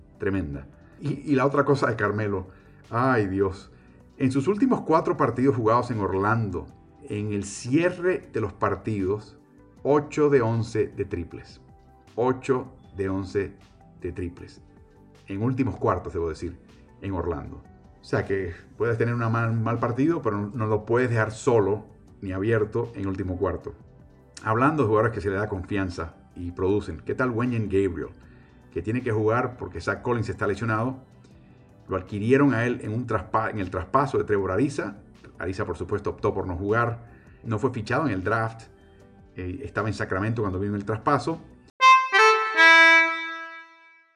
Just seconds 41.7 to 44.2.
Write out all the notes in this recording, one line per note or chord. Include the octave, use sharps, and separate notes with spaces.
C5
G4
A4
E4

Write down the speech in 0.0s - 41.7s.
tremenda. Y, y la otra cosa de Carmelo, ay Dios, en sus últimos cuatro partidos jugados en Orlando, en el cierre de los partidos, 8 de 11 de triples. 8 de 11 de triples. En últimos cuartos, debo decir, en Orlando. O sea que puedes tener un mal, partido, pero no, lo puedes dejar solo ni abierto en último cuarto. Hablando de jugadores que se le da confianza y producen. ¿Qué tal Wenyen Gabriel? Que tiene que jugar porque Zach Collins está lesionado. Lo adquirieron a él en, un en el traspaso de Trevor Ariza. Ariza, por supuesto, optó por no jugar. No fue fichado en el draft eh, estaba en Sacramento cuando vino el traspaso,